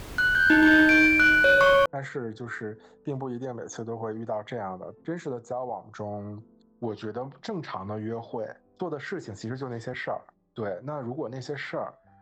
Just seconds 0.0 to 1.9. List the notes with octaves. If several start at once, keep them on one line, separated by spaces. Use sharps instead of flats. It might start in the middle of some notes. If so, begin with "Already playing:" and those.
F#6
G6
D#4
G6
D7
F#6
C#5
C#6